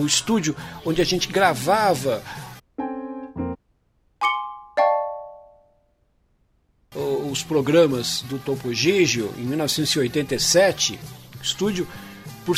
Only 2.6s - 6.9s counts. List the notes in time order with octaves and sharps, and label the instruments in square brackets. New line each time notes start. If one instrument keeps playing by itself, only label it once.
[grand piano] C4 C#4 A4 G5 G#5
F2 A#3 C4
[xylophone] G#5 C6 D6 C#7 G7
D5 D#5 F5 G5 A5 C#6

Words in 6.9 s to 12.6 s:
os programas do Topo Gigio em 1987, estúdio por